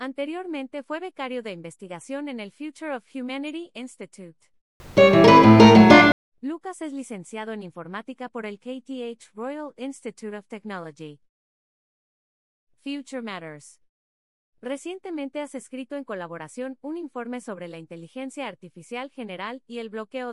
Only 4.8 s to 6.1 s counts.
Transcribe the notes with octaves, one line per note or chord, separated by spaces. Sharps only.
G3 C#5
E3
A#4
C4 B4
A2
A3 A#4
F#3
D4 F4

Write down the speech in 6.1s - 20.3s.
Lucas es licenciado en informática por el KTH Royal Institute of Technology. Future Matters. Recientemente has escrito en colaboración un informe sobre la inteligencia artificial general y el bloqueo